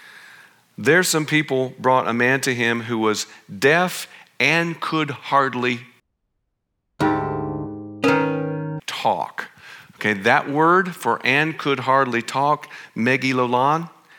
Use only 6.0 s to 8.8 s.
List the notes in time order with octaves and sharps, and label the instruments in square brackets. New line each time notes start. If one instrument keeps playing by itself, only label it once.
[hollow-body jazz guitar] D2 [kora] G#2 G4 A4
[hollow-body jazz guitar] D#3 C#4 [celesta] A#4 B4